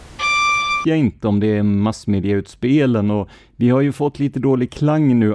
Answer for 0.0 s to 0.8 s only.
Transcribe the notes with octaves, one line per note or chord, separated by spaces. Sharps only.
D6